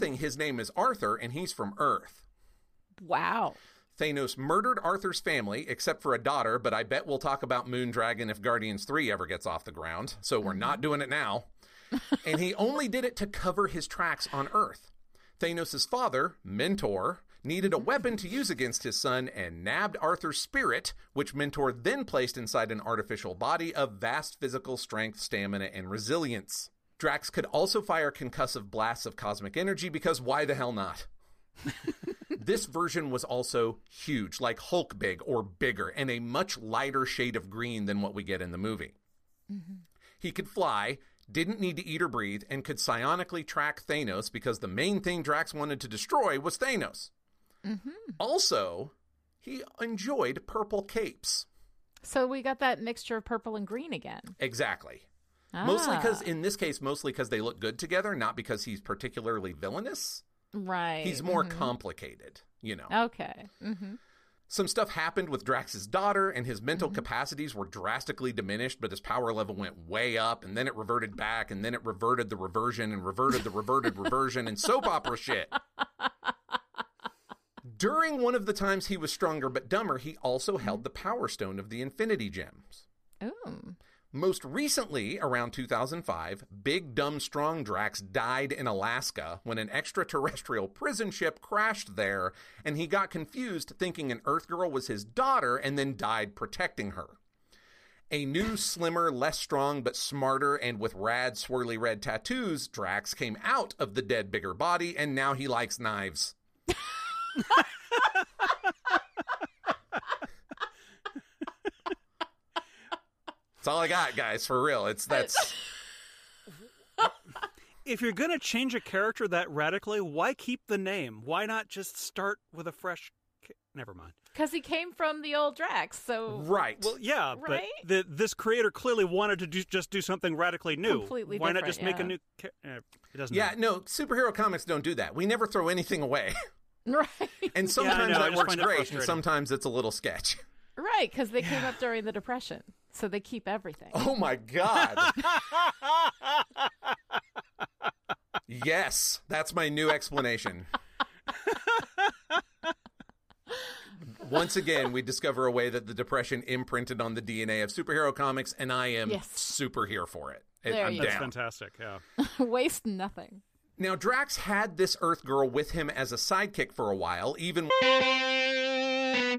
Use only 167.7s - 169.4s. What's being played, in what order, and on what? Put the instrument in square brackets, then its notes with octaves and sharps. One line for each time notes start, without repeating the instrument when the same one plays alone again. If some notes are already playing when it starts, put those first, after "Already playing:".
Already playing: [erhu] C5
[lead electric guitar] C4
C4
B3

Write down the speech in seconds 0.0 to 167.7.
thing, his name is Arthur and he's from Earth. Wow. Thanos murdered Arthur's family, except for a daughter, but I bet we'll talk about Moondragon if Guardians 3 ever gets off the ground, so we're not mm-hmm. doing it now. and he only did it to cover his tracks on Earth. Thanos' father, Mentor, needed a weapon to use against his son and nabbed Arthur's spirit, which Mentor then placed inside an artificial body of vast physical strength, stamina, and resilience. Drax could also fire concussive blasts of cosmic energy because why the hell not? This version was also huge, like Hulk big or bigger, and a much lighter shade of green than what we get in the movie. He could fly, didn't need to eat or breathe, and could psionically track Thanos because the main thing Drax wanted to destroy was Thanos. Also, he enjoyed purple capes. So we got that mixture of purple and green again. Exactly. Mostly Ah. because, in this case, mostly because they look good together, not because he's particularly villainous. Right. He's more mm-hmm. complicated, you know. Okay. Mm-hmm. Some stuff happened with Drax's daughter, and his mental mm-hmm. capacities were drastically diminished, but his power level went way up, and then it reverted back, and then it reverted the reversion, and reverted the reverted reversion, and soap opera shit. During one of the times he was stronger but dumber, he also held the Power Stone of the Infinity Gems. Ooh. Most recently, around 2005, Big Dumb Strong Drax died in Alaska when an extraterrestrial prison ship crashed there, and he got confused thinking an Earth girl was his daughter and then died protecting her. A new, slimmer, less strong, but smarter and with rad, swirly red tattoos, Drax came out of the dead, bigger body, and now he likes knives. That's all I got, guys. For real, it's that's If you're going to change a character that radically, why keep the name? Why not just start with a fresh. ca- Never mind. Because he came from the old Drax, so right. Well, yeah, Right? but the, this creator clearly wanted to do, just do something radically new. Completely Why not different, just make yeah. a new? Ca- eh, it doesn't. yeah, matter. no, superhero comics don't do that. We never throw anything away, right, and sometimes know, I that works great, and sometimes it's a little sketch. right, because they came up during the Depression, so they keep everything. Oh my god. yes, that's my new explanation. Once again, we discover a way that the Depression imprinted on the DNA of superhero comics, and I am Yes. super here for it. There I'm you That's down. fantastic. Yeah. Waste nothing. Now, Drax had this Earth girl with him as a sidekick for a while, even